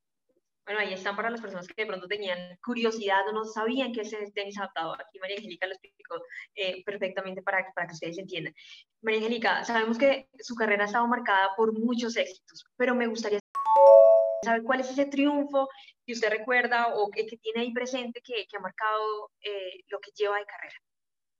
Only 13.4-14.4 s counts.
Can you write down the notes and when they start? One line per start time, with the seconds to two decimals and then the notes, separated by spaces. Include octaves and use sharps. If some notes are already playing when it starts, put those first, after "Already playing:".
13.55 C#6
13.66 A5
13.76 C#5
13.87 E5